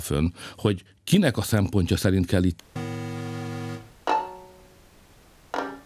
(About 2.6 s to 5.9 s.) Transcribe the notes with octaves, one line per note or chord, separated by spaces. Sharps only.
A2 D#3 B3
F#3 G#4 A5
C#3 F#3 G3